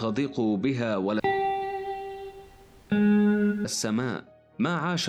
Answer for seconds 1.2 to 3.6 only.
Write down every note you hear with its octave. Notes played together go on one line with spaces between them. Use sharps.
G4
G#3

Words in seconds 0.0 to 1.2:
تضيق بها ولا